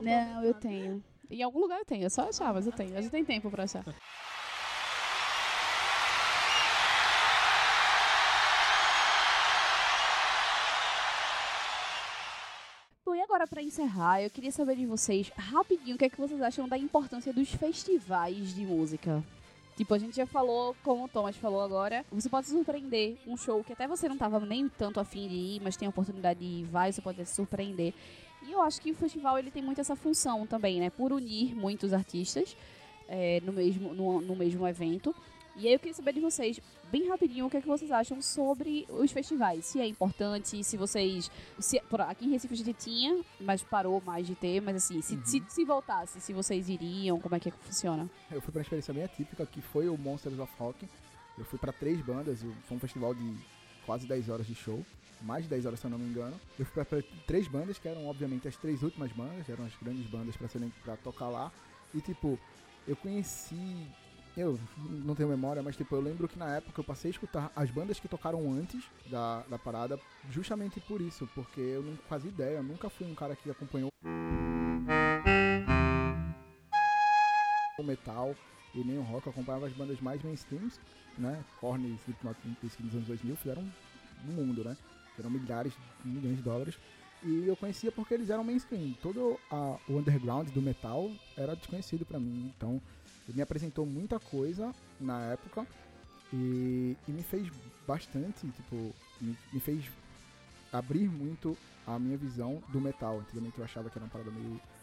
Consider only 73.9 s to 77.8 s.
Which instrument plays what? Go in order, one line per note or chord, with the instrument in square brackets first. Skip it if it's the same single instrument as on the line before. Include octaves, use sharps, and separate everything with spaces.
[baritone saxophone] E2
[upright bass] F1 B3
[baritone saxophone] D#3
[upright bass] G2 [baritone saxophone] G3
[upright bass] D#2 E3 [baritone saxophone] C3
[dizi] G#5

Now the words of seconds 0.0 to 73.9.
Não, Não, eu tenho. Em algum lugar eu tenho, é só achar, mas eu tenho. A gente tem tempo pra achar. Bom, e agora pra encerrar, eu queria saber de vocês, rapidinho, o que é que vocês acham da importância dos festivais de música? Tipo, a gente já falou, como o Thomas falou agora, você pode se surpreender um show que até você não tava nem tanto afim de ir, mas tem a oportunidade de ir, vai, você pode se surpreender. E eu acho que o festival ele tem muito essa função também, né? Por unir muitos artistas é, no, mesmo, no, no mesmo evento. E aí eu queria saber de vocês, bem rapidinho, o que, é que vocês acham sobre os festivais. Se é importante, se vocês. Se, aqui em Recife a gente tinha, mas parou mais de ter, mas assim, se, se, se voltasse, se vocês iriam, como é que funciona? Eu fui pra uma experiência bem atípica, que foi o Monsters of Rock. Eu fui pra três bandas, foi um festival de quase 10 horas de show, mais de 10 horas se eu não me engano. Eu fui pra três bandas, que eram obviamente as três últimas bandas, eram as grandes bandas serem, pra tocar lá. E tipo, eu conheci. Eu não tenho memória, mas tipo, eu lembro que na época eu passei a escutar as bandas que tocaram antes da, da parada, justamente por isso, porque eu não fazia ideia, eu nunca fui um cara que acompanhou